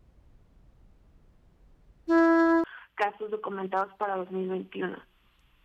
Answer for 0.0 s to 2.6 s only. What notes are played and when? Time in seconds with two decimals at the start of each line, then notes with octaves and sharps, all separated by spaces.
2.08 E4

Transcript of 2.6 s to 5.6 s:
casos documentados para 2021